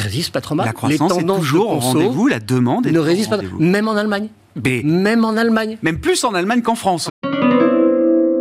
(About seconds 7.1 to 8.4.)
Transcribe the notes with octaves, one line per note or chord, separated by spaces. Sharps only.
C#4
D4
B3
C4
E4